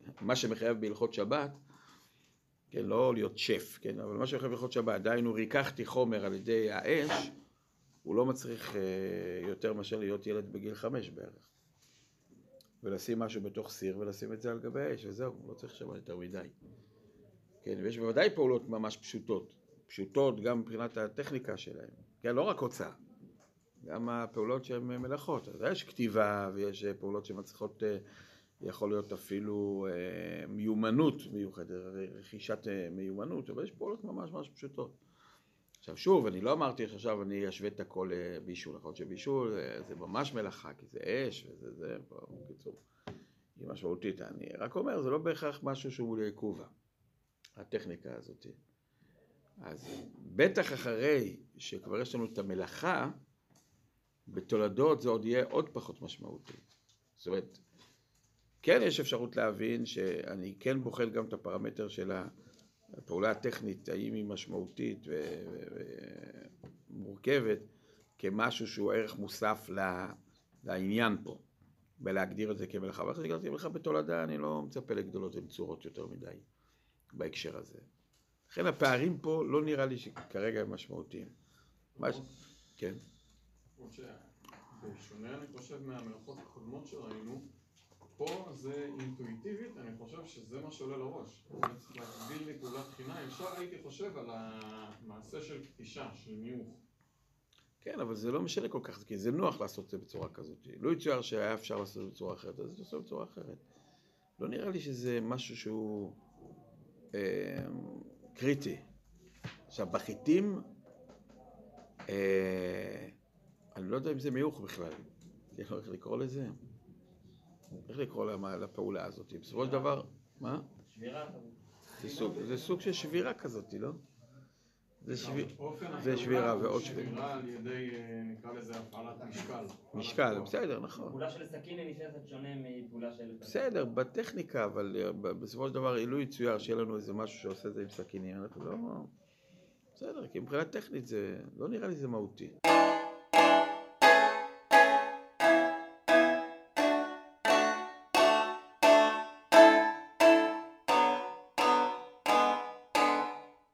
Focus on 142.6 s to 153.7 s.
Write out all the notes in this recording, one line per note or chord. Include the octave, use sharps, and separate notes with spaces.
E3 G#3 D4
E3 G#3 D4
A3 C#4 G#4 B4
A3 C#4 G#4 B4
C#3 E3 B3 E4
C#3 E3 B3 E4
A3 D4 F#4
A3 D4 F#4
A3 D4 F#4
A3 D4 F#4
D3 A3 E4 A4
D3 A3 E4 A4
D3 F#3 B3
D3 F#3 B3
D3 G#3 B3
D3 G#3 B3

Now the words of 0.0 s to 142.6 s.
מה שמחייב בהלכות שבת, כן? לא להיות שף, כן? אבל מה שמחייב בהלכות שבת, דהיינו ריככתי חומר על ידי האש, הוא לא מצריך אה, יותר מאשר להיות ילד בגיל חמש בערך. ולשים משהו בתוך סיר ולשים את זה על גבי האש, וזהו, לא צריך שם יותר מדי. כן, ויש בוודאי פעולות ממש פשוטות. פשוטות גם מבחינת הטכניקה שלהם, כן, לא רק הוצאה, גם הפעולות שהן מלאכות, אז יש כתיבה ויש פעולות שמצריכות, אה, יכול להיות אפילו אה, מיומנות מיוחדת, רכישת אה, מיומנות, אבל יש פעולות ממש ממש פשוטות. עכשיו שוב, אני לא אמרתי עכשיו אני אשווה את הכל לבישול, יכול להיות שבישול זה ממש מלאכה, כי זה אש וזה זה, בקיצור, היא משמעותית. אני רק אומר, זה לא בהכרח משהו שהוא לעיכובה, הטכניקה הזאת. אז בטח אחרי שכבר יש לנו את המלאכה, בתולדות זה עוד יהיה עוד פחות משמעותי. זאת אומרת, כן יש אפשרות להבין שאני כן בוחן גם את הפרמטר של הפעולה הטכנית, האם היא משמעותית ומורכבת, כמשהו שהוא ערך מוסף לעניין פה, ולהגדיר את זה כמלאכה. ואחרי שהגדרתי מלאכה בתולדה, אני לא מצפה לגדולות ונצורות יותר מדי בהקשר הזה. לכן הפערים פה לא נראה לי שכרגע הם משמעותיים. מה ש... כן. בשונה אני חושב מהמלאכות הקודמות שראינו, פה זה אינטואיטיבית, אני חושב שזה מה שעולה לראש. אני צריך להגביל לי פעולת תחינה, ישר הייתי חושב על המעשה של פתישה, של מיוך. כן, אבל זה לא משנה כל כך, כי זה נוח לעשות את זה בצורה כזאת. לא יצויר שהיה אפשר לעשות את זה בצורה אחרת, אז זה עושה בצורה אחרת. לא נראה לי שזה משהו שהוא אה, קריטי. עכשיו, בחיטים, אה, אני לא יודע אם זה מיוך בכלל. כאילו, איך לקרוא לזה? איך לקרוא לפעולה הזאת? בסופו של דבר, מה? שבירה. זה סוג, זה סוג של שבירה כזאת, לא? זה, שביר, אופן זה שבירה ועוד שבירה. שבירה על ידי, אה, נקרא לזה, הפעלת משקל. משקל. בסדר, נכון. פעולה של סכין היא נשארת שונה מפעולה של... בסדר, בטכניקה, אבל אה, ב- בסופו של דבר, לו יצויר שיהיה לנו איזה משהו שעושה את זה עם סכינים, אנחנו לא... בסדר, כי מבחינה טכנית זה... לא נראה לי זה מהותי.